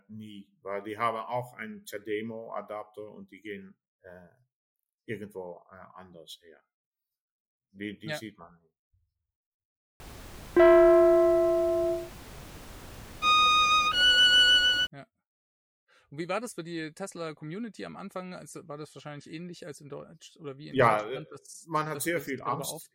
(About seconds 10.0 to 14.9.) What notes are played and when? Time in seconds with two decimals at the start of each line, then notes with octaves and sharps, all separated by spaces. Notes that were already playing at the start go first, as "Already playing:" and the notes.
10.57 F4 E5
13.23 D#6
13.94 F#6